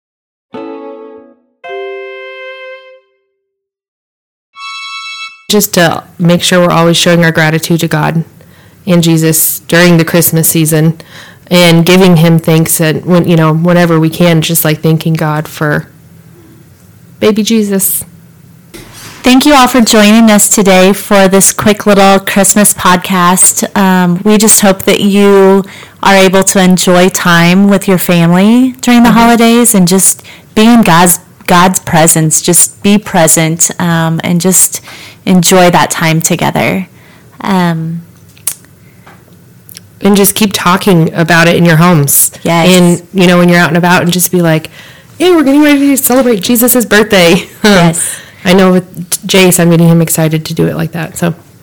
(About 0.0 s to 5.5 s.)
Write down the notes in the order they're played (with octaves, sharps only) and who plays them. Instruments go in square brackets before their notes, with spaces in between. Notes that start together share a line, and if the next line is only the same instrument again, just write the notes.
[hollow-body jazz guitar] B3 E4 [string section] C#4 [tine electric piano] A4
[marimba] G4 F5 [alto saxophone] C5
[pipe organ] C#6 E6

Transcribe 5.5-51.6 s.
just to make sure we're always showing our gratitude to God and Jesus during the Christmas season and giving Him thanks and when you know whenever we can, just like thanking God for baby Jesus. Thank you all for joining us today for this quick little Christmas podcast. Um, we just hope that you are able to enjoy time with your family during the holidays and just be in God's God's presence. Just be present um, and just enjoy that time together. Um, and just keep talking about it in your homes. Yes. And you know when you're out and about, and just be like, "Hey, we're getting ready to celebrate Jesus' birthday." Yes. I know with Jace, I'm getting him excited to do it like that. So